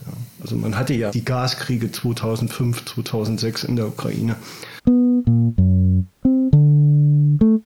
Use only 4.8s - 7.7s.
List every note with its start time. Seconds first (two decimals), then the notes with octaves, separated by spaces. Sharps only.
4.87 B3
5.27 A#2
5.58 F#2
6.25 C4
6.53 D3
7.41 A3